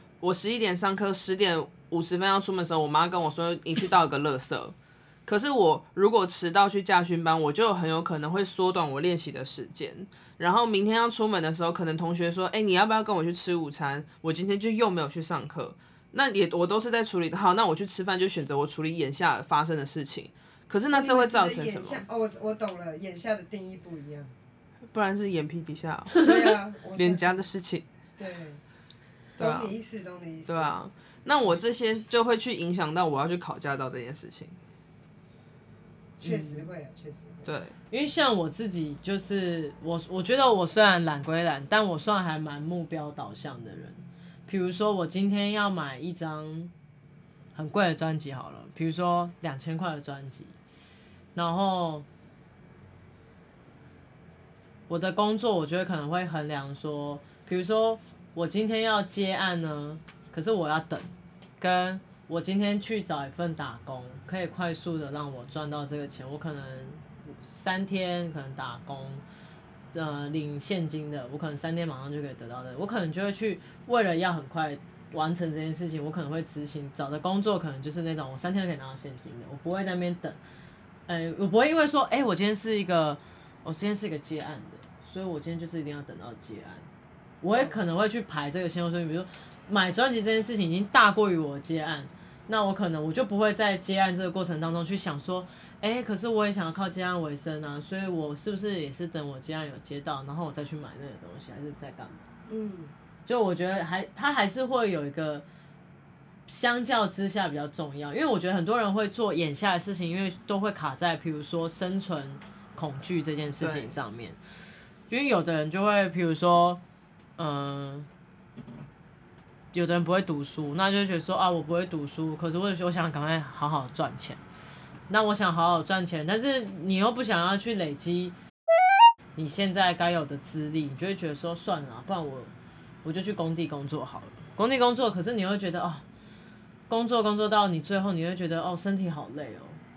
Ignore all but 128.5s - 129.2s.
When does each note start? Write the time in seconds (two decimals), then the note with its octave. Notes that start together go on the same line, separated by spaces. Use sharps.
128.68 E5
128.78 F#5
128.89 G5
128.99 A#5